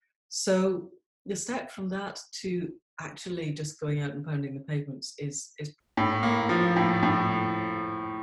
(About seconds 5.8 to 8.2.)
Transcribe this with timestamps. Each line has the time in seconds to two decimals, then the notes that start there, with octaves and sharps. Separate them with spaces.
5.97 A2
6.23 A#3
6.49 F3
6.76 A2
7.03 A2